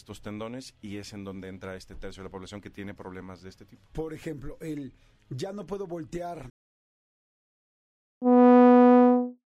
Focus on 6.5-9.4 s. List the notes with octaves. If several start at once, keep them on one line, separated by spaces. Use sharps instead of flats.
B3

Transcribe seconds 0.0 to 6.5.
estos tendones y es en donde entra este tercio de la población que tiene problemas de este tipo. Por ejemplo, el ya no puedo voltear,